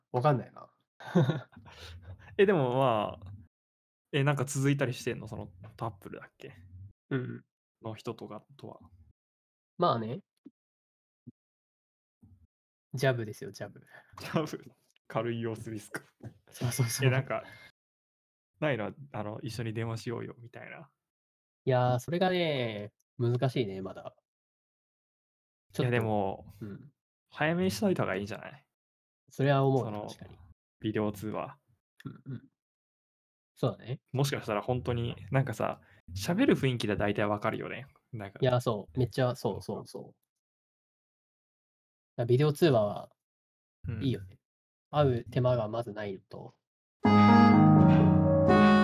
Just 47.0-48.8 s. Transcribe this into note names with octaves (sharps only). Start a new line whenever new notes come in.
G#2 G#4
A#3
D#3
F#2
F#2
C#4
G#3 F#4